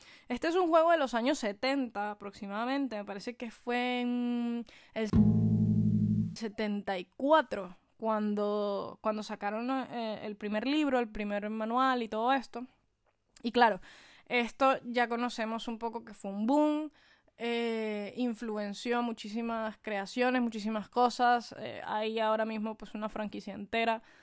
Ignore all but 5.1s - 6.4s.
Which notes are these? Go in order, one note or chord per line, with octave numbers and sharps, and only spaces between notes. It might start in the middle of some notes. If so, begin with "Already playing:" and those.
A1 G#3